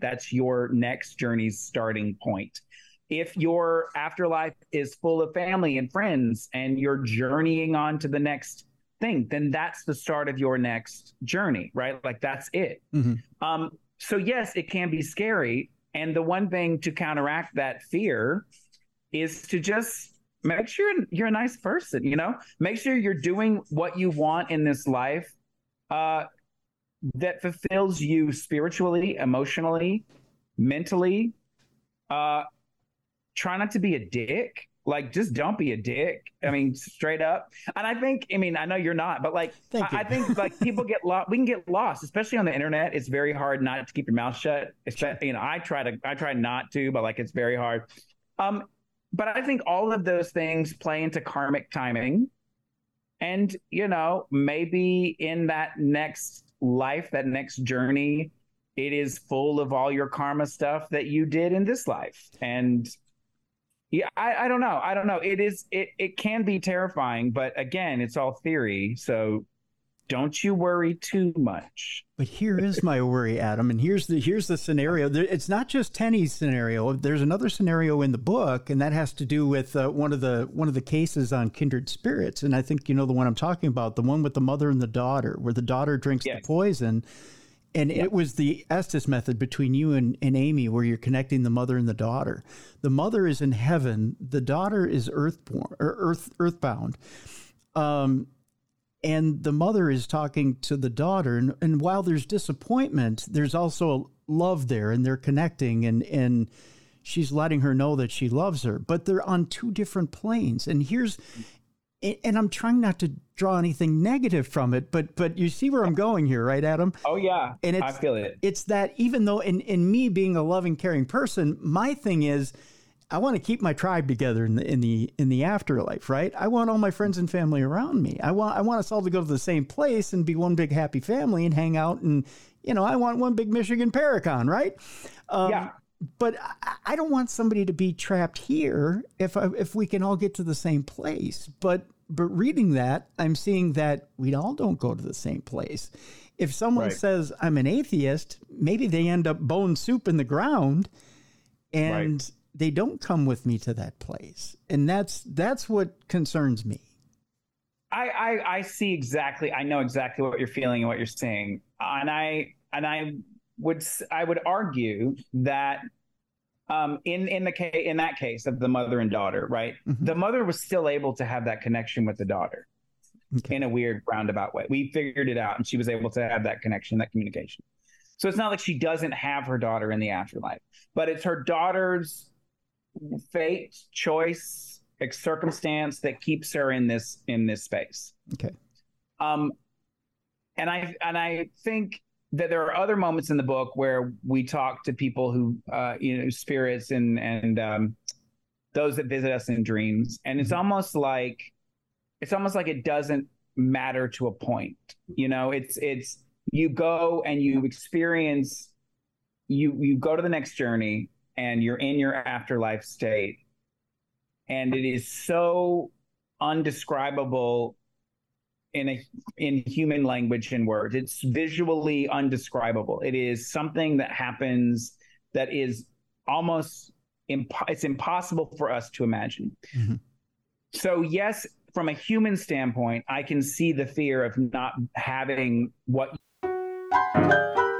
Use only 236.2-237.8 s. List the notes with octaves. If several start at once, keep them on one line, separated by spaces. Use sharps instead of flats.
F#4
F#5 G#5 B5 C6 G6
G#2 D3 F3
G#4 D5 F5 G6
G4 A#4 B5 E6 F#6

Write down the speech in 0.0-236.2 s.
That's your next journey's starting point. If your afterlife is full of family and friends and you're journeying on to the next thing, then that's the start of your next journey, right? Like that's it. Mm-hmm. Um, so yes, it can be scary. And the one thing to counteract that fear is to just make sure you're a nice person, you know, make sure you're doing what you want in this life uh, that fulfills you spiritually, emotionally, mentally. Uh, try not to be a dick like, just don't be a dick. I mean, straight up. And I think, I mean, I know you're not, but like, I, I, think like people get lost. We can get lost, especially on the internet. It's very hard not to keep your mouth shut. Especially, you know, I try to, I try not to, but like, it's very hard. Um, but I think all of those things play into karmic timing. And, you know, maybe in that next life, that next journey, it is full of all your karma stuff that you did in this life. And yeah, I, I don't know. I don't know. It is it it can be terrifying, but again, it's all theory. So don't you worry too much. But here is my worry, Adam, and here's the here's the scenario. It's not just Tenney's scenario. There's another scenario in the book, and that has to do with uh, one of the one of the cases on kindred spirits. And I think you know the one I'm talking about, the one with the mother and the daughter, where the daughter drinks yes. the poison. And yep. it was the Estes method between you and, and Amy, where you're connecting the mother and the daughter. The mother is in heaven. The daughter is earthborn or earth earthbound. Um, and the mother is talking to the daughter and, and while there's disappointment there's also love there and they're connecting and and she's letting her know that she loves her but they're on two different planes and here's and I'm trying not to draw anything negative from it, but but you see where I'm going here, right, Adam? Oh yeah, and I feel it. It's that even though in in me being a loving, caring person, my thing is I want to keep my tribe together in the in the in the afterlife, right? I want all my friends and family around me. I want I want us all to go to the same place and be one big happy family and hang out and you know I want one big Michigan Paracon, right? Um, yeah. But I, don't want somebody to be trapped here if I, if we can all get to the same place. But but reading that, I'm seeing that we all don't go to the same place. If someone right. says I'm an atheist, maybe they end up bone soup in the ground, and right they don't come with me to that place, and that's that's what concerns me. I, I, I see exactly. I know exactly what you're feeling and what you're saying, and I and I would I would argue that um, in in the case in that case of the mother and daughter, right? Mm-hmm. The mother was still able to have that connection with the daughter okay. in a weird roundabout way. We figured it out, and she was able to have that connection, that communication. So it's not like she doesn't have her daughter in the afterlife, but it's her daughter's fate, choice, circumstance that keeps her in this in this space. Okay. Um, and I and I think that there are other moments in the book where we talk to people who, uh, you know, spirits and and um, those that visit us in dreams, and it's mm-hmm. almost like it's almost like it doesn't matter to a point. You know, it's it's you go and you experience you you go to the next journey and you're in your afterlife state. And it is so undescribable in a in human language and words. It's visually undescribable. It is something that happens that is almost imp- it's impossible for us to imagine. Mm-hmm. So yes, from a human standpoint, I can see the fear of not having what